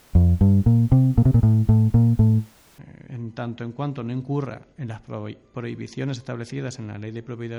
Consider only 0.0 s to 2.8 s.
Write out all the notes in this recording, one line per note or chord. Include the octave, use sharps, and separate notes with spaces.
F2
G2
A#2
C3
A#2
C3
A#2
A2
A2
A#2
A2